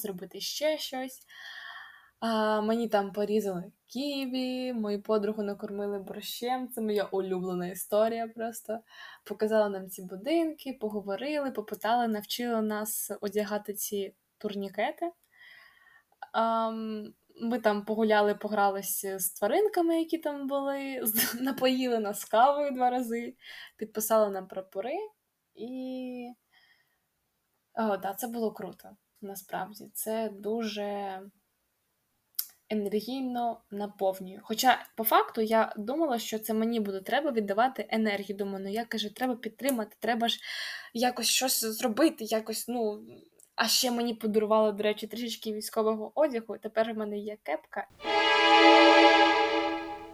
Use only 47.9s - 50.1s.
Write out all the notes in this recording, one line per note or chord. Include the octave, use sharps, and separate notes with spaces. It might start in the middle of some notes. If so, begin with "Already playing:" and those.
E4 G#4 A4 D5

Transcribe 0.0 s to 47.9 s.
зробити ще щось. А, Мені там порізали ківі, мою подругу накормили борщем. Це моя улюблена історія. Просто показали нам ці будинки, поговорили, попитали, навчили нас одягати ці турнікети. Ми там погуляли, погралися з тваринками, які там були, напоїли нас кавою два рази, підписали нам прапори, і О, да, це було круто. Насправді це дуже енергійно наповнює. Хоча, по факту, я думала, що це мені буде треба віддавати енергію. Думаю, ну я каже, треба підтримати, треба ж якось щось зробити, якось, ну, а ще мені подарували, до речі, трішечки військового одягу. Тепер в мене є кепка